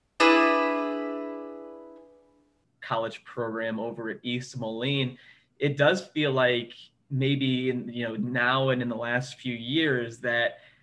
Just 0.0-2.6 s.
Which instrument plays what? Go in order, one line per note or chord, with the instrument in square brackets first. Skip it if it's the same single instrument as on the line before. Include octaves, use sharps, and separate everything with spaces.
[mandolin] D4 E4 G#4 B4